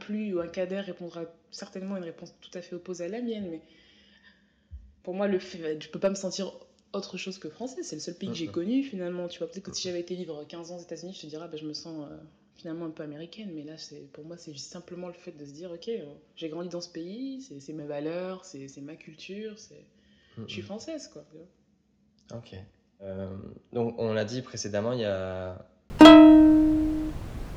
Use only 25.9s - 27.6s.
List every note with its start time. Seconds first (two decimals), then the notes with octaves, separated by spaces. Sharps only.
26.01 D#4 E5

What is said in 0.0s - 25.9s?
plus, ou un Kader répondra certainement une réponse tout à fait opposée à la mienne, mais pour moi, le fait, je peux pas me sentir autre chose que français. C'est le seul pays que j'ai connu finalement. Tu vois, peut-être que si j'avais été vivre 15 ans aux États-Unis, je te dirais, bah, je me sens euh, finalement un peu américaine. Mais là, c'est pour moi, c'est juste simplement le fait de se dire, ok, euh, j'ai grandi dans ce pays, c'est c'est mes valeurs, c'est c'est ma culture, c'est je suis française quoi. Ok. Euh, donc, on l'a dit précédemment, il y a